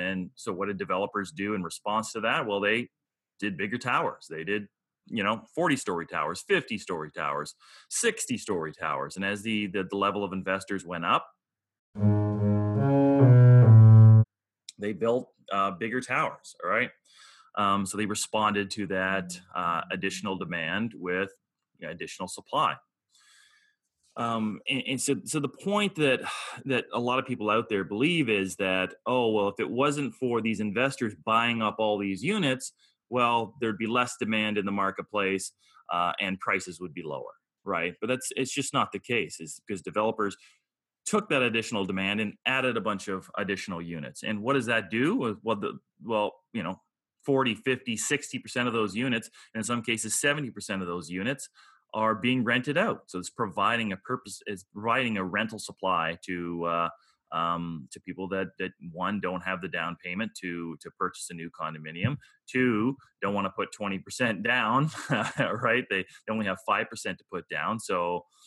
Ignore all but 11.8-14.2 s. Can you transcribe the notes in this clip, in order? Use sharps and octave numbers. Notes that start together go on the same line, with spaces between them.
G#2
G#2
C#3
B2
A2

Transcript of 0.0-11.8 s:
And so what did developers do in response to that? Well they did bigger towers. They did you know 40 story towers 50 story towers 60 story towers. And as the the, the level of investors went up